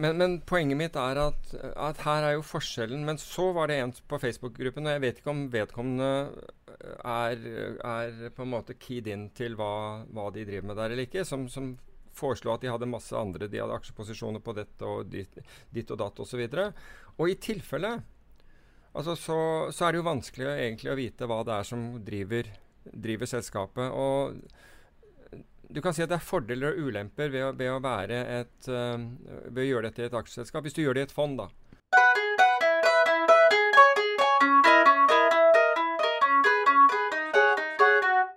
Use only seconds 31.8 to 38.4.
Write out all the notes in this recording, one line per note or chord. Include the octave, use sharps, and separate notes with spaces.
B4 F#5
G#4
B4 F#5
E4
B4 E5
E4
B4 E5
G#4
C#5 G#5
G#4
C#5 G#5
C#4
E4 A#4 D#5
C#4
E4 A#4 D#5
E4
A#4 D#5
E4
A#4 D#5
C#4
G#4 B4
C#4
G#4 B4
D#4
G#4 C#5 F#5
D#4
G#4 C#5 F#5
F#4